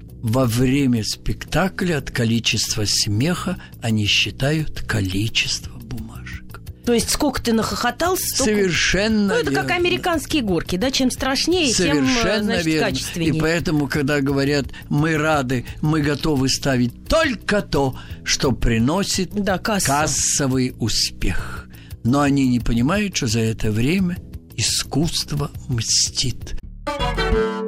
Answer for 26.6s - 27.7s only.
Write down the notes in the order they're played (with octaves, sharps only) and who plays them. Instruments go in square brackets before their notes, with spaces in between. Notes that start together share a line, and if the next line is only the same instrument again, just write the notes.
[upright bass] D1
[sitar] C#4
[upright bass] F1 D3 [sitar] A#3 C#5
[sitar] E2 F#4 A4
[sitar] A2 [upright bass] G3 A#3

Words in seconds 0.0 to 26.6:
во время спектакля от количества смеха они считают количество бумажек. То есть сколько ты нахохотался, столько... Совершенно Ну, это как верно. американские горки, да? Чем страшнее, тем, э, Совершенно значит, верно. качественнее. И поэтому, когда говорят, мы рады, мы готовы ставить только то, что приносит Да, касса. кассовый успех. Но они не понимают, что за это время искусство мстит.